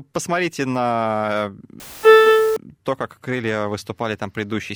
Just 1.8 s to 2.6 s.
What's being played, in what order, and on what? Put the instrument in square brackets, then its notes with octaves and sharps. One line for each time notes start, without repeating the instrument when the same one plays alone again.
[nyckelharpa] A4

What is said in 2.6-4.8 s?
то, как крылья выступали там предыдущие